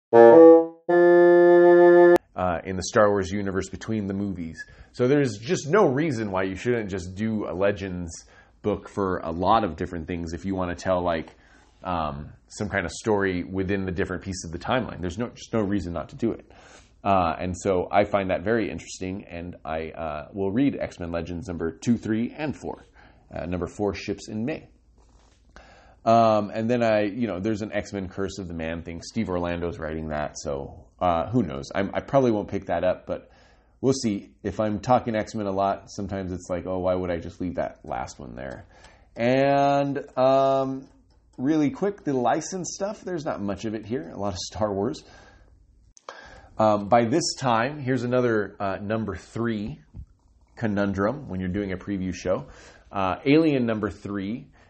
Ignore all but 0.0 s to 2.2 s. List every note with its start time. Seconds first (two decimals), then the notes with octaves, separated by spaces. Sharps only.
0.13 A#2
0.32 E3
0.89 F3